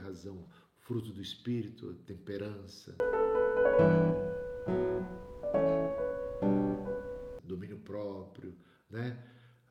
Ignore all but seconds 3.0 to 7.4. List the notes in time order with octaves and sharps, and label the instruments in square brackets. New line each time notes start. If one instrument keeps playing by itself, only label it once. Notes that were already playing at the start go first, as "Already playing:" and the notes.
Already playing: [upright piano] A4 B4
A4
B4
B4
C#5
B4
[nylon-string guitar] G2 E3 B3 E4
A2 F#3 B3
[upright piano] D5
[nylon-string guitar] E3 A3 C#4 [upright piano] C#5
[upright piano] B4
[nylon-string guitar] B2 G3 B3 D4
[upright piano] B4